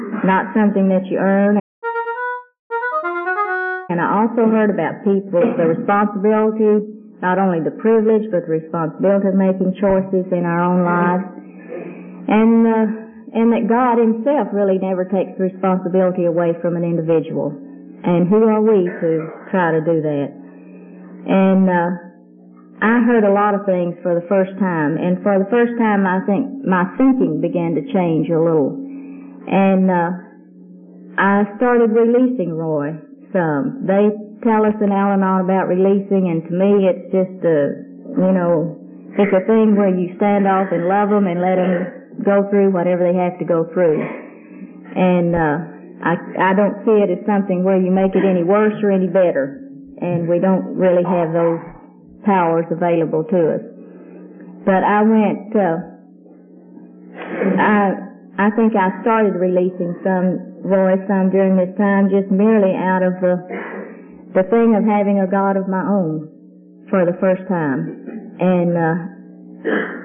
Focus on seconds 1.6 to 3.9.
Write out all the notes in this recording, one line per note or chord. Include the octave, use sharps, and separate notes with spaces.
A#4
A#4
A#4
B4
A#4
B4
D#5
F4
F4
F#4
G#4
F#4